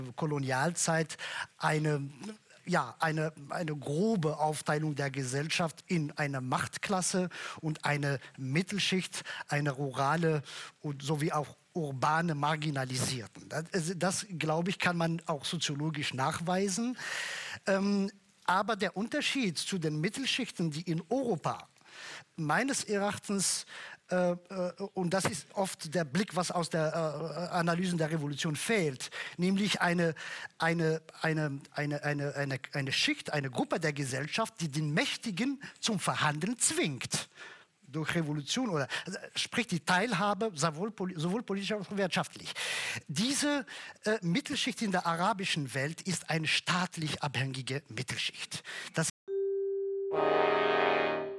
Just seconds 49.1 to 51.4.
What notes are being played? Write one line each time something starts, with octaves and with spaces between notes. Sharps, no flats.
G4
F#2 A#2 D#3 G#4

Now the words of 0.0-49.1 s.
äh Kolonialzeit eine ja, eine, eine grobe Aufteilung der Gesellschaft in eine Machtklasse und eine Mittelschicht, eine rurale und sowie auch urbane Marginalisierten. Das, das glaube ich, kann man auch soziologisch nachweisen. Ähm, aber der Unterschied zu den Mittelschichten, die in Europa meines Erachtens äh, äh, und das ist oft der Blick, was aus der äh, Analysen der Revolution fehlt, nämlich eine, eine, eine, eine, eine, eine, eine Schicht, eine Gruppe der Gesellschaft, die den Mächtigen zum Verhandeln zwingt durch Revolution oder also, sprich die Teilhabe sowohl, sowohl politisch als auch wirtschaftlich. Diese äh, Mittelschicht in der arabischen Welt ist eine staatlich abhängige Mittelschicht. Das